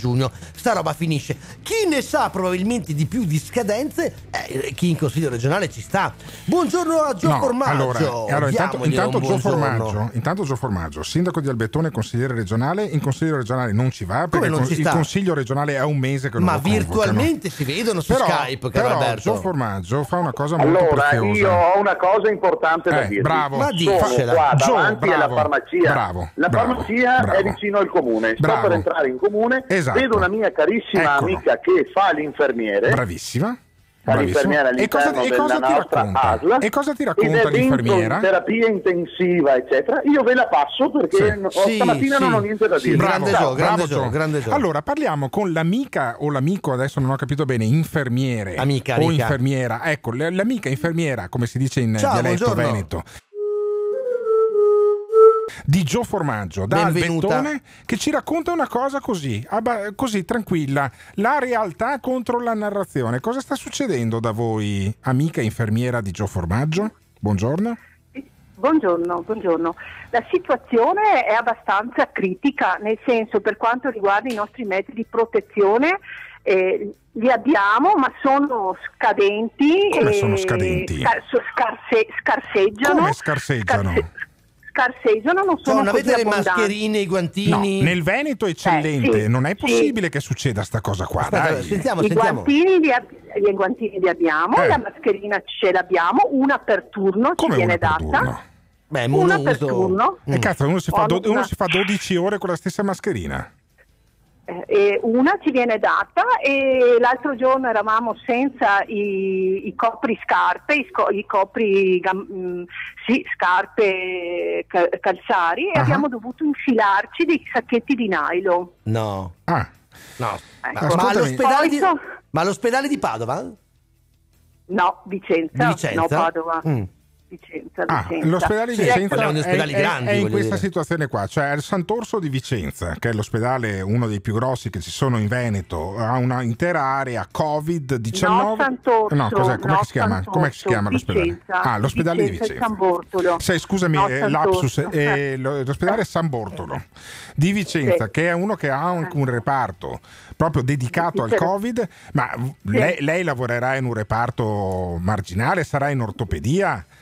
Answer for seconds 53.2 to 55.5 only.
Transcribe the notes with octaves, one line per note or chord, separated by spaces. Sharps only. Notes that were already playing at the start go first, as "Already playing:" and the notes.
G#4
C5
B4
A#4
A4
G#4
A4
A4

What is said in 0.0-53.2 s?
giugno, sta roba finisce. Chi ne sa probabilmente di più di scadenze, eh, chi in consiglio regionale ci sta. Buongiorno a Gio No, Formaggio. allora, allora, intanto, intanto Gio. Formaggio, intanto Gio Formaggio, sindaco di Albettone, consigliere regionale, in consiglio regionale non ci va perché Come non ci sta? Il consiglio regionale è un mese che non Ma virtualmente si vedono su Però, Skype, caro però Alberto. Gio Formaggio fa una cosa molto Allora, preziosa. io ho una cosa importante da Eh, dirvi. bravo. Ma Sono dicela. qua Gio, davanti bravo, alla farmacia. bravo, la farmacia bravo. è vicino al comune. Sto Bravo. per entrare in comune, Esatto. vedo una mia carissima Eccolo. amica che fa l'infermiere. Bravissima. L'infermiera E cosa, e cosa ti racconta? ASL E cosa ti racconta l'infermiera? in terapia intensiva, eccetera. Io ve la passo perché Sì. no- Sì, stamattina sì. non ho niente da Sì, dire. bravo, Ciao. bravo, Gio. Allora, parliamo con l'amica o l'amico, adesso non ho capito bene, infermiere Amica, o amica. infermiera. Ecco, l'amica infermiera, come si dice in Ciao, dialetto buongiorno. veneto,